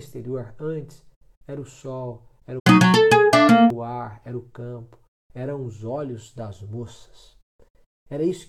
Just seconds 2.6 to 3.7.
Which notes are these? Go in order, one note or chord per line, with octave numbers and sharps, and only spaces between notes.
F#3 D#4
F#3
A4
G#4
D4 E5
A#3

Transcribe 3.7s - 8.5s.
o ar, era o campo, eram os olhos das moças. Era isso